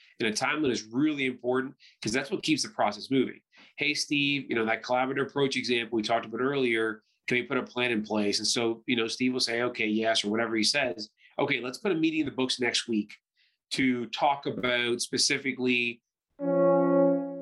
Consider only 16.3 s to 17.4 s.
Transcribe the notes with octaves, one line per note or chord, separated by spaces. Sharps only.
F3 C#4